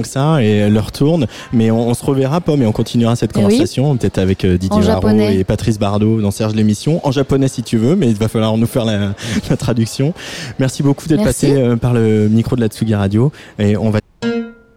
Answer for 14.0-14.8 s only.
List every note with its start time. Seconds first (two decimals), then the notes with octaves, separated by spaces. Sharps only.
14.22 A#3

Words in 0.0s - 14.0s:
que ça, et l'heure tourne. Mais on, on se reverra pas, mais on continuera cette Eh oui. conversation, peut-être avec euh, Didier Varro et Patrice Bardot dans Serge l'émission, en japonais si tu veux, mais il va falloir nous faire la, la traduction. Merci beaucoup d'être passé euh, par le micro de la Tsugi Radio, et on va